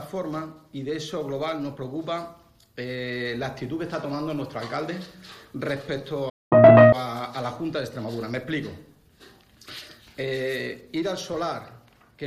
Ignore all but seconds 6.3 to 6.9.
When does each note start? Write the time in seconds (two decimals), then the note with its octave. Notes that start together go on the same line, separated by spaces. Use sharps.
6.52 A#2 D#5
6.64 A#2 E5
6.77 D#5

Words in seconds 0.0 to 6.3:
forma y de eso global nos preocupa eh, la actitud que está tomando nuestro alcalde respecto